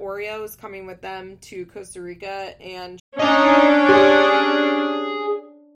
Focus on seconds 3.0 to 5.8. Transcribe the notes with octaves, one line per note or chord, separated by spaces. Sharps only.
C#4 D4 D#5 A#5
G4 G#4 G#5